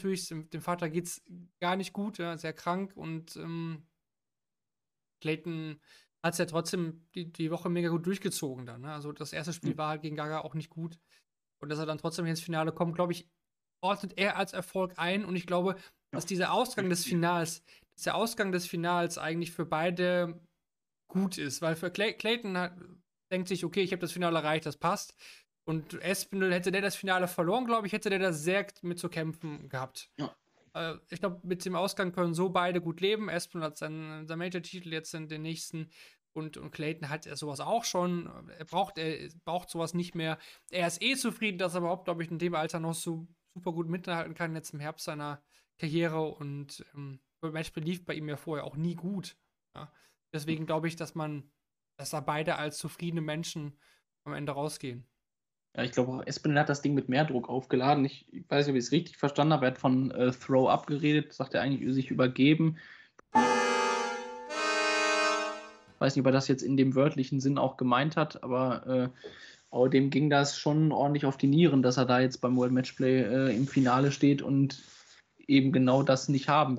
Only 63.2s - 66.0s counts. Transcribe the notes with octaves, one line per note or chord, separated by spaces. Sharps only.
G3 A#3 B3 G#4 A5
G#3 A3 D#4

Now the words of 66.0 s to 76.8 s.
weiß nicht, ob er das jetzt in dem wörtlichen Sinn auch gemeint hat, aber, äh, aber dem ging das schon ordentlich auf die Nieren, dass er da jetzt beim World Matchplay äh, im Finale steht und eben genau das nicht haben